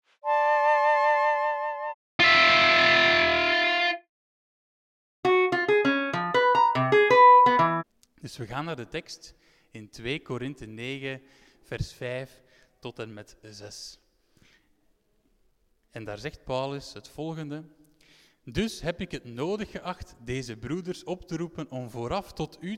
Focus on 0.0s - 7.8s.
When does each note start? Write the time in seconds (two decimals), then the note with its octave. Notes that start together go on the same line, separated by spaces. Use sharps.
0.24 D5 A5 C6
2.20 F4 E5
5.25 F#4
5.52 F4
5.68 G#4
5.85 C#4
6.13 F3
6.34 B4
6.55 A#5
6.75 C3
6.92 G#4
7.10 B4
7.46 B3
7.59 E3